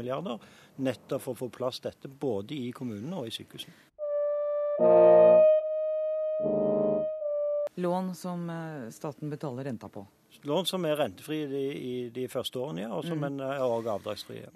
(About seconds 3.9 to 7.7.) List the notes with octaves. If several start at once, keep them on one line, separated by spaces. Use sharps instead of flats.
D5
A#2 F3 A#3 D#5
D#5
D#2 D3 G#3
D5